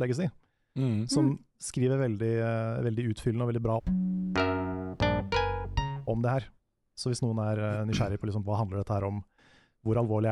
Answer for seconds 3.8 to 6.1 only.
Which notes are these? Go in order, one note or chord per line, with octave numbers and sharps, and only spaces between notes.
F#3 D4
F#2 A#4 E5
A#1 G2 D4
F#1 A#4 B4 G#5
C#3 A#5